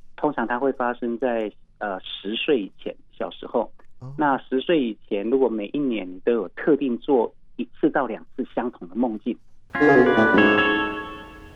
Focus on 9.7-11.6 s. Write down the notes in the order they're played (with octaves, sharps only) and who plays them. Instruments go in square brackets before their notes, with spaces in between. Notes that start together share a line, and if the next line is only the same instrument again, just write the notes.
[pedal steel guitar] C#4 F4
[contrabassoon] D3
C#3
B2
[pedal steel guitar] B4 D5
[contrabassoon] A2
F#2
[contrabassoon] G#2 [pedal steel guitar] A4 C#5
[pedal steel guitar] A4 C#5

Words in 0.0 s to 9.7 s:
通常它会发生在呃十岁以前，小时候。那十岁以前，如果每一年你都有特定做一次到两次相同的梦境，